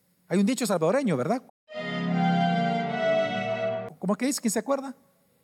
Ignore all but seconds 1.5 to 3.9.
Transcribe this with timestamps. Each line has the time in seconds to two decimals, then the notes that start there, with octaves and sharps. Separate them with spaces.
1.73 C#3 F3 G#3 B3 D#5 F5
2.12 F5 G5
2.51 D3 G3 A#3
2.90 E5 F#5
3.28 A#2 G3 A#3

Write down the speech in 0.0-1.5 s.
Hay un dicho salvadoreño, ¿verdad?